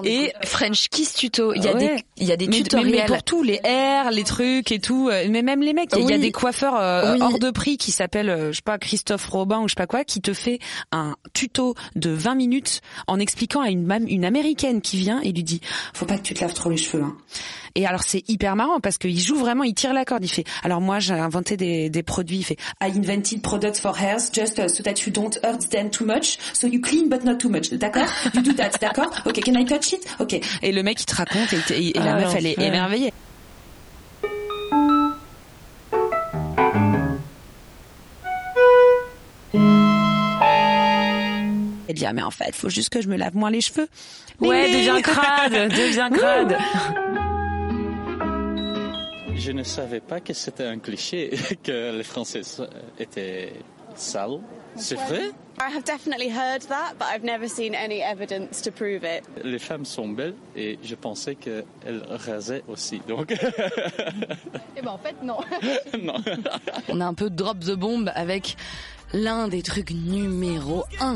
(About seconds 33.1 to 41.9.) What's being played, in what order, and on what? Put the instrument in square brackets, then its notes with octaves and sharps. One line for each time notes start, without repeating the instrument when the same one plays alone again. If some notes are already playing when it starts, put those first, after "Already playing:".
[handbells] G#4
D#6
D4
E6
[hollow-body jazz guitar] F#4 A4
E5
D#2
C4 F#4 A4 F#5 G5 B5
G#2 G3 G#3 D4
D#2 C#3
[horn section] F#5
B4
[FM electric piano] D#3 G#3 [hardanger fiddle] E5 C6
[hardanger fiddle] G#4 A#4 [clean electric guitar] D5 G#5 A5